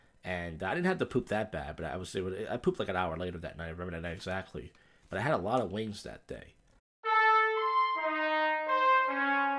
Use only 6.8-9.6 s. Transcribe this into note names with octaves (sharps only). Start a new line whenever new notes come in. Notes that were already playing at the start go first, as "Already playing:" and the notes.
A4
C6
D#4
C5
C#4